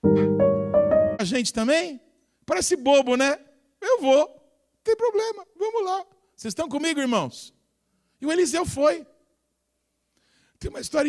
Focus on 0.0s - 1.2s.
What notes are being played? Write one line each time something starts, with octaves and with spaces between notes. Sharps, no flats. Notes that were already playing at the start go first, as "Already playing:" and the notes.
G#2 D#3 G3 A#4
C#5
D5
D#5